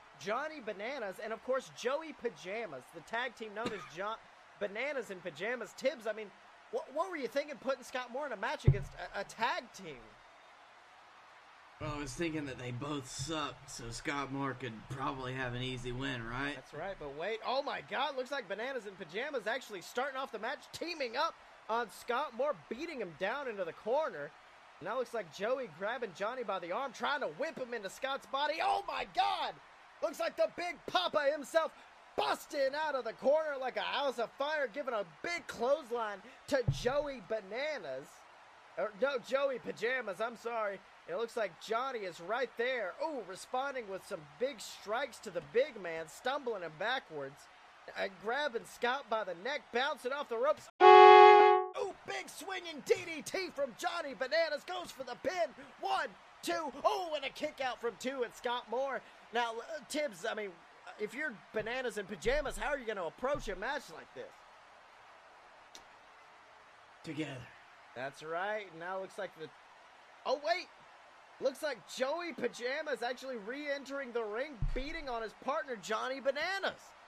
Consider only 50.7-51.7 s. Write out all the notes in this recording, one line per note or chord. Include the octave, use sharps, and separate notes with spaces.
F#4 G#4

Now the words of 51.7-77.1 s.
Oh, big swinging DDT from Johnny Bananas goes for the pin. One, two, oh, and a kick out from two and Scott Moore. Now, uh, Tibbs, I mean, if you're Bananas in pajamas, how are you going to approach a match like this? Together. That's right. Now it looks like the. Oh wait, looks like Joey Pajamas actually re-entering the ring, beating on his partner Johnny Bananas.